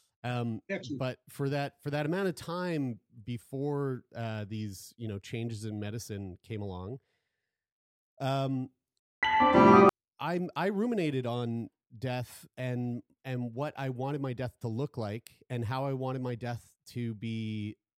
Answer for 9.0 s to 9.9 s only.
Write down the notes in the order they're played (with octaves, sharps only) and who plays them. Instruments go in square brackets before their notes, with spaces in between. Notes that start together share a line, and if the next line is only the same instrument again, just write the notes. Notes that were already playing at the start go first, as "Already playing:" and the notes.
[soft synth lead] A5 [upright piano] B6 F#7
[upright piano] C4 D4 [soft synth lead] D6
[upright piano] A2 C3 F3 [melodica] G3
[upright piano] F#4 [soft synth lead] D#6